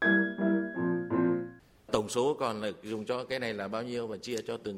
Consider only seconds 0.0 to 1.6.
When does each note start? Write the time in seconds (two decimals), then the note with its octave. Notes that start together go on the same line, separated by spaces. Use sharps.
0.02 G3 A#3 E4 G#6
0.38 G3 A#3 E4
0.74 A#2 F3 C4
1.10 A#2 F3 C4